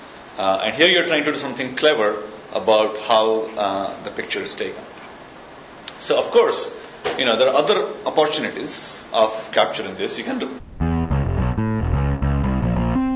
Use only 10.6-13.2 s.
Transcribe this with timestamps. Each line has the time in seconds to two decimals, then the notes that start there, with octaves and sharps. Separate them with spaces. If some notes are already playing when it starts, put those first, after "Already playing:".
10.81 E2
11.11 C#2
11.25 F1
11.38 B1
11.58 A2
11.81 E1
11.93 C#2
12.22 C#2
12.43 C2
12.62 A#1
12.76 A#1
12.95 C4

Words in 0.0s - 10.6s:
Uh, and here you're trying to do something clever about how uh, the picture is taken. So, of course, you know there are other opportunities of capturing this. You can